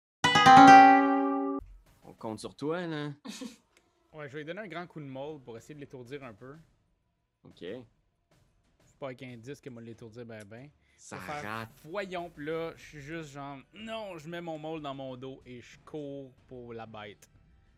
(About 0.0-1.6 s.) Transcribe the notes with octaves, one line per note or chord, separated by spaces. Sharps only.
B4
G#4
C4
C#4
G4